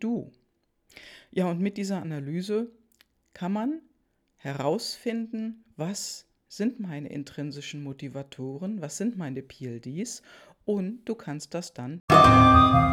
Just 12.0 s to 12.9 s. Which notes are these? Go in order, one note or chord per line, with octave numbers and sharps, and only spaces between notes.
F#2 D#3 F#3 F#4 D#5 D6
D#2 A2 C4
E2 D#6
D#1 B1 D#3 F5